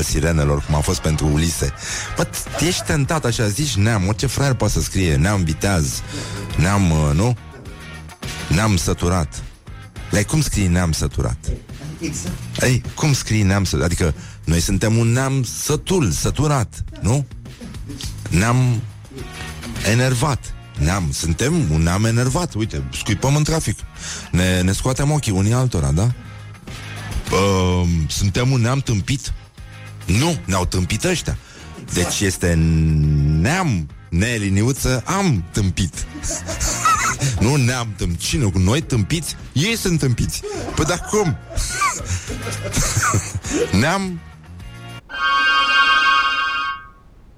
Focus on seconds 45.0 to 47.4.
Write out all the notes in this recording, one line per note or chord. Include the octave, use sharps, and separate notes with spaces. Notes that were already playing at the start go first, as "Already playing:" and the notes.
C#6 D#6 F6 G6